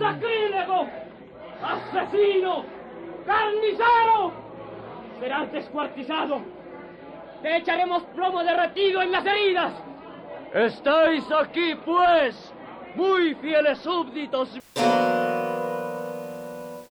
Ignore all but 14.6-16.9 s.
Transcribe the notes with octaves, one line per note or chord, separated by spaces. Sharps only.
E3 F#3 A#3 B3 D4 C5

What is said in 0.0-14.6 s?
¡Sacrílego! ¡Asesino! ¡Carnicero! Serás descuartizado. Te echaremos plomo derretido en las heridas. Estáis aquí, pues, muy fieles súbditos